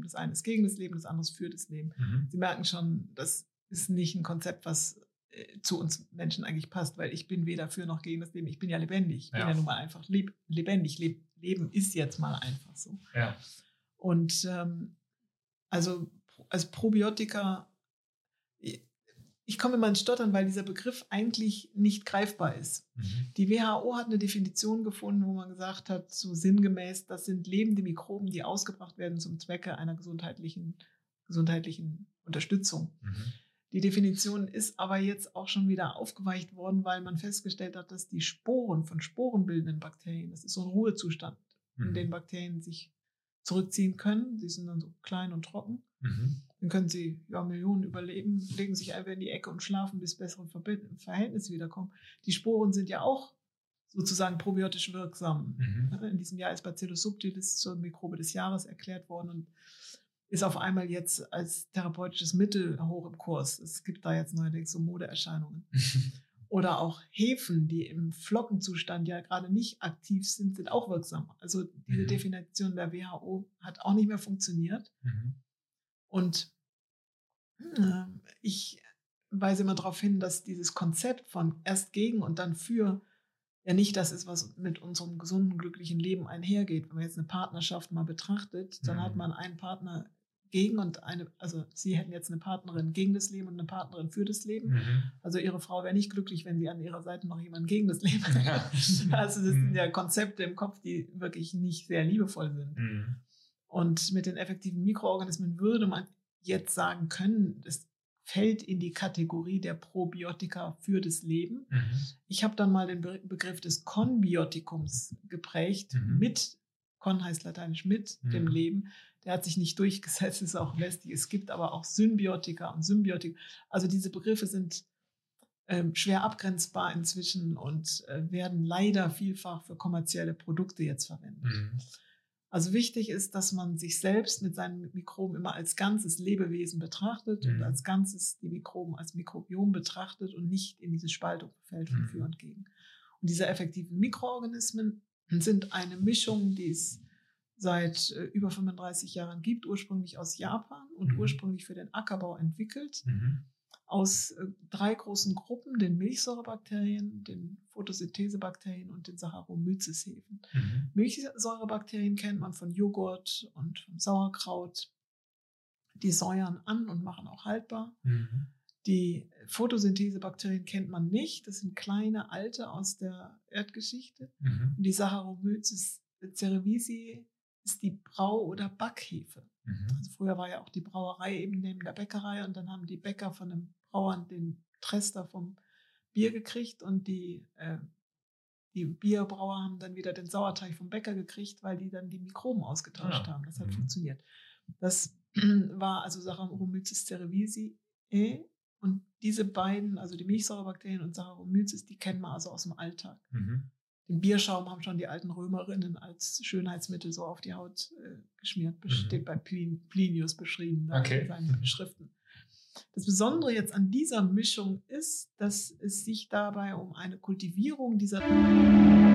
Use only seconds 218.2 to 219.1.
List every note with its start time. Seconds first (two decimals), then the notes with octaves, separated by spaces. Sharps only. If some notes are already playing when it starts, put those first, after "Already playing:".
Already playing: D4 E4
218.31 G#3 C#4
218.50 G#3
218.68 E3 G#3
218.88 G#3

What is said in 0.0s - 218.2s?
Das eine ist gegen das Leben, das andere ist für das Leben. Mhm. Sie merken schon, das ist nicht ein Konzept, was zu uns Menschen eigentlich passt, weil ich bin weder für noch gegen das Leben. Ich bin ja lebendig. Ich bin ja, nun mal einfach leb lebendig. Leb Leben ist jetzt mal einfach so. Ja. Und ähm, also als Probiotika, ich komme immer ins Stottern, weil dieser Begriff eigentlich nicht greifbar ist. Mhm. Die WHO hat eine Definition gefunden, wo man gesagt hat, so sinngemäß, das sind lebende Mikroben, die ausgebracht werden zum Zwecke einer gesundheitlichen, gesundheitlichen Unterstützung. Mhm. Die Definition ist aber jetzt auch schon wieder aufgeweicht worden, weil man festgestellt hat, dass die Sporen von sporenbildenden Bakterien, das ist so ein Ruhezustand, mhm. in den Bakterien sich zurückziehen können. Die sind dann so klein und trocken. Mhm. Dann können sie ja Millionen überleben, legen sich einfach in die Ecke und schlafen, bis bessere Verhältnisse wiederkommen. Die Sporen sind ja auch sozusagen probiotisch wirksam. Mhm. In diesem Jahr ist Bacillus subtilis zur Mikrobe des Jahres erklärt worden und ist auf einmal jetzt als therapeutisches Mittel hoch im Kurs. Es gibt da jetzt neuerdings so Modeerscheinungen. Oder auch Hefen, die im Flockenzustand ja gerade nicht aktiv sind, sind auch wirksam. Also diese mhm. Definition der WHO hat auch nicht mehr funktioniert. Mhm. Und äh, ich weise immer darauf hin, dass dieses Konzept von erst gegen und dann für ja nicht das ist, was mit unserem gesunden, glücklichen Leben einhergeht. Wenn man jetzt eine Partnerschaft mal betrachtet, dann mhm. hat man einen Partner gegen und eine, also sie hätten jetzt eine Partnerin gegen das Leben und eine Partnerin für das Leben. Mhm. Also ihre Frau wäre nicht glücklich, wenn sie an ihrer Seite noch jemanden gegen das Leben hätte. Ja. Also das mhm. sind ja Konzepte im Kopf, die wirklich nicht sehr liebevoll sind. Mhm. Und mit den effektiven Mikroorganismen würde man jetzt sagen können, das fällt in die Kategorie der Probiotika für das Leben. Mhm. Ich habe dann mal den Begriff des Konbiotikums geprägt mhm. mit Con heißt lateinisch mit mhm. dem Leben. Der hat sich nicht durchgesetzt, ist auch lästig. Es gibt aber auch Symbiotika und Symbiotik. Also diese Begriffe sind ähm, schwer abgrenzbar inzwischen und äh, werden leider vielfach für kommerzielle Produkte jetzt verwendet. Mhm. Also wichtig ist, dass man sich selbst mit seinen Mikroben immer als ganzes Lebewesen betrachtet mhm. und als ganzes die Mikroben als Mikrobiom betrachtet und nicht in diese Spaltung fällt von mhm. für und gegen. Und diese effektiven Mikroorganismen sind eine Mischung, die es seit äh, über 35 Jahren gibt, ursprünglich aus Japan und mhm. ursprünglich für den Ackerbau entwickelt. Mhm. Aus äh, drei großen Gruppen, den Milchsäurebakterien, den Photosynthesebakterien und den Saccharomyces-Hefen. Mhm. Milchsäurebakterien kennt man von Joghurt und vom Sauerkraut. Die säuern an und machen auch haltbar. Mhm. Die Photosynthesebakterien kennt man nicht. Das sind kleine alte aus der Erdgeschichte. Mhm. Die Saccharomyces cerevisiae ist die Brau- oder Backhefe. Mhm. Also früher war ja auch die Brauerei eben neben der Bäckerei und dann haben die Bäcker von den Brauern den Trester vom Bier gekriegt und die, äh, die Bierbrauer haben dann wieder den Sauerteig vom Bäcker gekriegt, weil die dann die Mikroben ausgetauscht ja. haben. Das hat mhm. funktioniert. Das war also Saccharomyces cerevisiae und diese beiden, also die Milchsäurebakterien und Saccharomyces, die kennen wir also aus dem Alltag. Mhm. Den Bierschaum haben schon die alten Römerinnen als Schönheitsmittel so auf die Haut äh, geschmiert. Mhm. Steht bei Plin Plinius beschrieben okay. in seinen Schriften. Das Besondere jetzt an dieser Mischung ist, dass es sich dabei um eine Kultivierung dieser